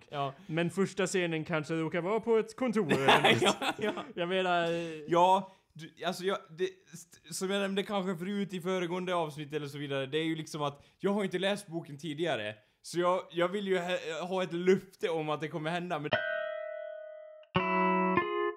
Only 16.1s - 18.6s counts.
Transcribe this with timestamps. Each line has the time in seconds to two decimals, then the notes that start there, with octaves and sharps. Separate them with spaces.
16.13 D#5 E5 F#6 G6
17.56 F#3 E4
18.17 F4 G#4